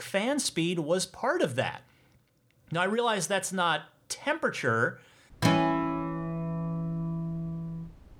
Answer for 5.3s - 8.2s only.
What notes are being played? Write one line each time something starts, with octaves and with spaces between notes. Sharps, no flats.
E3 C#4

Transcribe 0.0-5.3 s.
fan speed was part of that. Now, I realize that's not temperature,